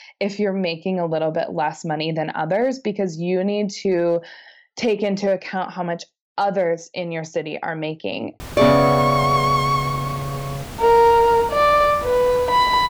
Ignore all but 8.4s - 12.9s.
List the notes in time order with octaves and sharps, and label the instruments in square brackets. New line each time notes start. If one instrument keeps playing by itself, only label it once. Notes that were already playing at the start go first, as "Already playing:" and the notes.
[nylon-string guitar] C#3 D5 [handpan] B3 G#4 E5 [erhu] C#6
[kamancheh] A#4
D5
B4
B5